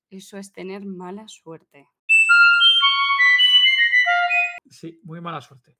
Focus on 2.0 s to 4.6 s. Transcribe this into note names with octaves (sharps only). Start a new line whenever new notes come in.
E7
F6
G7
C#6
B6
F#7
C7
A#6
B6
F5
D#7